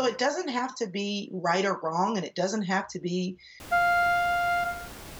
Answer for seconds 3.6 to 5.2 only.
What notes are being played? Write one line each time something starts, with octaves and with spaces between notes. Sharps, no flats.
F5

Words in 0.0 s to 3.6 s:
So it doesn't have to be right or wrong and it doesn't have to be